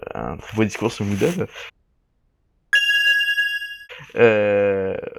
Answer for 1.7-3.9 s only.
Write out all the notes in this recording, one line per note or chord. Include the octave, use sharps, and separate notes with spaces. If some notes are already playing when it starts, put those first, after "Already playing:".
G#6 F7